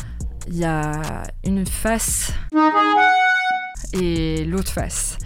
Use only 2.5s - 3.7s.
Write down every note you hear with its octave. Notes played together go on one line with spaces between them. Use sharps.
D#4
G#4
F#5